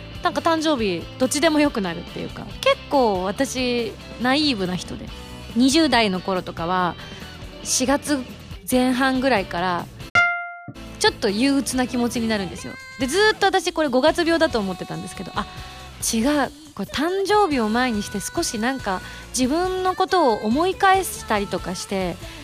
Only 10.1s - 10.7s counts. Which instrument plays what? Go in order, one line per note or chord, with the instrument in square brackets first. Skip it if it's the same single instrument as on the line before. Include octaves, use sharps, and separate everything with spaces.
[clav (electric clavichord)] F5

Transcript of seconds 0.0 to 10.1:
なんか誕生日どっちでもよくなるっていうか結構私ナイーブな人で 20代の頃とかは 4月 前半ぐらいから